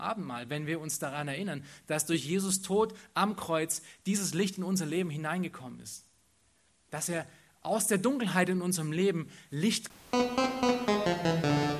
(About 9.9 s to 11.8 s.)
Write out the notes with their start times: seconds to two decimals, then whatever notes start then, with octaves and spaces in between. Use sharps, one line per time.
10.13 B3
10.38 C4
10.63 B3
10.88 G#3
11.06 F3
11.25 E3
11.44 D3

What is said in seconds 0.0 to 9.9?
Abendmahl, wenn wir uns daran erinnern, dass durch Jesus Tod am Kreuz dieses Licht in unser Leben hineingekommen ist. Dass er aus der Dunkelheit in unserem Leben Licht